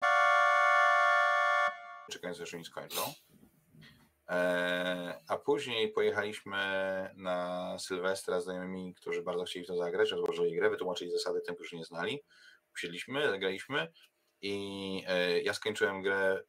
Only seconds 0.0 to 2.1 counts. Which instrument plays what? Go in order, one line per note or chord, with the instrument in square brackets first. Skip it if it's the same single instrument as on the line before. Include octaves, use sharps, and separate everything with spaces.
[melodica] D5 F5 F#5 C#6